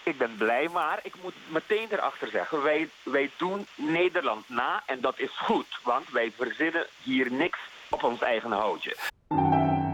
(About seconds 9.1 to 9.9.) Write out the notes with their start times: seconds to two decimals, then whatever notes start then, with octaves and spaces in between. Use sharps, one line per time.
9.31 D#3 A5
9.34 F#2 G5
9.45 F#5
9.52 E5 G5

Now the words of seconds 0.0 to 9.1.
ik, ben blij, maar ik moet meteen erachter zeggen, wij, wij doen Nederland na en dat is goed, want wij verzinnen hier niks op ons eigen houtje.